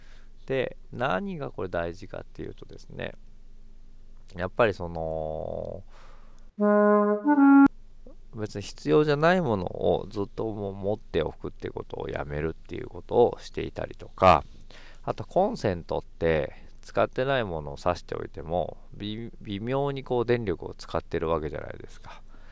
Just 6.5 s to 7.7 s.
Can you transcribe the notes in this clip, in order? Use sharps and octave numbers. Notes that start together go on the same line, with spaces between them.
G#3
D4
C#4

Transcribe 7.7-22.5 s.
別に必要じゃないものをずっともう持っておくってことをやめるっていうことをしていたりとか、あとコンセントって使ってないものを挿しておいても微妙にこう電力を使ってるわけじゃないですか。